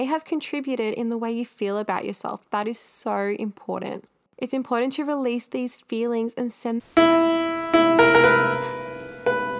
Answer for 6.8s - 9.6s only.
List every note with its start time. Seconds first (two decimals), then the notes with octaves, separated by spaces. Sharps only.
6.97 E4
7.74 E4
7.99 A#4
8.15 A#4
8.24 B4
9.26 B4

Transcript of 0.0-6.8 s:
have contributed in the way you feel about yourself. That is so important. It's important to release these feelings and send